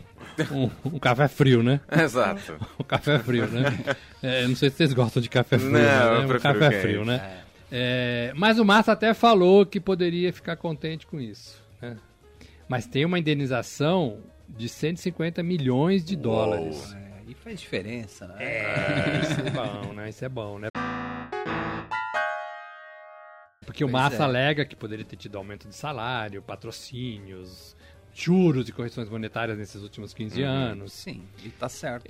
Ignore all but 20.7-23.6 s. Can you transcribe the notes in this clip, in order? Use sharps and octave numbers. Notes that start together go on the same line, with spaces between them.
A1 B3 D6 G6
F#4 G#4
A1 D#2 A2 E3
A5 B5 F6 A#6 B6
D#5 F5 G#5 C#6 F#6 G6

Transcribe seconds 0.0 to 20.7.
Um, um, um, café frio, né? Exato. um café frio, né? É, não sei se vocês gostam de café frio. Não, né? um café frio, né? É. É, mas o Massa até falou que poderia ficar contente com isso. É. Mas tem uma indenização de 150 milhões de Uou. dólares. É, e faz diferença, né? É, isso é bom, né? Isso é bom, né?